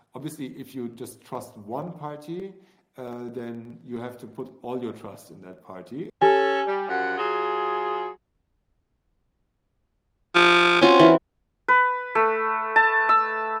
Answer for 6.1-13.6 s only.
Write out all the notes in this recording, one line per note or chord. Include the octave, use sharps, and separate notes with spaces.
C#4 G4 A4 G#5
G3
F#2 F3 F#5
F#3 F4 G#4
F3
C4 C#4 F4 F#4
E3
B4
A3
A5
E6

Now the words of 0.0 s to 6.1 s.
obviously, if you just trust one party, then you have to put all your trust in that party.